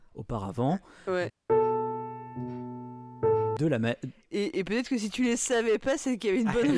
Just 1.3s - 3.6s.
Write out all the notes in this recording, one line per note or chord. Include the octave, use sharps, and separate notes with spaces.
B2 A4
B2
A2 A4